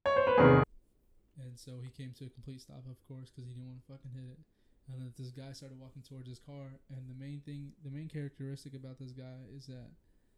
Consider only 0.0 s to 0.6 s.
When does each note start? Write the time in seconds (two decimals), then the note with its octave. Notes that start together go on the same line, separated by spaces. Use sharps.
0.06 C#5
0.16 C5
0.27 B4
0.38 E2 C3 D#3 G#4 A#4